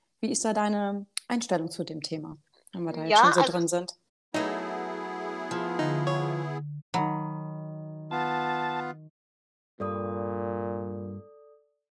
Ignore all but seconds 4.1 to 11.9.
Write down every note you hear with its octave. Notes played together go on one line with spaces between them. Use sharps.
F#3 A3 B3 D#4 E4 G#4
F3
D3 D#4
C#5
D#3 F#3 B5
B3 F4 A5
G2 A#2 A4 D5 D#6